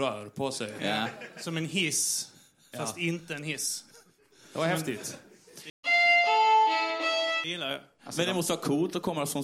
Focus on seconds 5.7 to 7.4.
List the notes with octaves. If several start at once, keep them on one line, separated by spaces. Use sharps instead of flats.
F5
A4
E4
E5